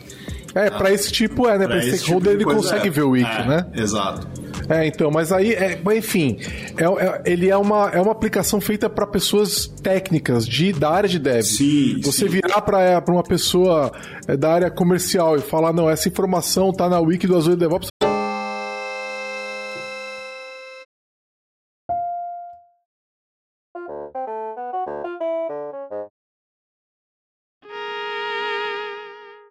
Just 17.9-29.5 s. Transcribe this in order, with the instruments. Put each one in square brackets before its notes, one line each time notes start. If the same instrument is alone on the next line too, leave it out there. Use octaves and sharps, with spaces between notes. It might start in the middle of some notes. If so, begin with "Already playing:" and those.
[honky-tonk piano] G#3 [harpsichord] D4 A4 [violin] C5 E6 [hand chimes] G5 A5 D6
[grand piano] F5
[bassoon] F4
D2
C4
A3
B3
F#4
D2
F4
E4
D3
C#4
G#2
[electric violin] G#4 A#4